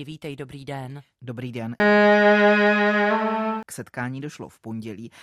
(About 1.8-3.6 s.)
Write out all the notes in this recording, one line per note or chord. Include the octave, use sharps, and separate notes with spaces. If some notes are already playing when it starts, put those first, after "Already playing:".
Already playing: G#3
A3